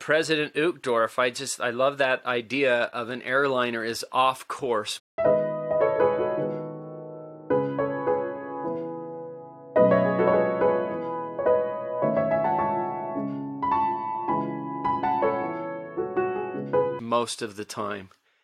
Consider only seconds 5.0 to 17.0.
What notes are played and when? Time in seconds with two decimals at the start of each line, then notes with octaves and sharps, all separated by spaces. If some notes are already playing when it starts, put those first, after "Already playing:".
5.18 E5
5.25 D#3 G#3 B3 B4 D#5
5.71 D#5
5.80 A4 C#5
5.96 A4
6.00 G#4 B4
6.18 F#4 A4
6.37 D#3 G#3 B3
7.50 C#3 G#3 C#4 G#4 B4
7.79 A4 C#5
8.07 G#4 B4
8.64 E3 B3
9.76 B2 F#3 A3 C#4 B4 D#5
9.91 C#5 E5
10.05 G#4
10.19 F#4 A4
10.27 C#5
10.32 G#4 B4
10.61 G#4 B4
10.89 E3 B3
11.39 C#5
11.46 B4 D#5
12.02 D#3 A3 C#4 C#5 E5
12.16 C#5 E5
12.31 E5 G#5
12.44 F#5 A5
12.59 A5 C#6
13.15 C#3 G#3 C#4
13.62 B5
13.71 A5 C#6
14.28 C#3 E3 G#3 C#4 G#5 B5
14.84 G#5 B5
15.03 F#5 A5
15.22 A4 C#5
15.42 E3 B3
15.97 F#4 A4
16.17 F#4
16.35 G#4
16.54 C#3 G#3 B3
16.73 G#4 B4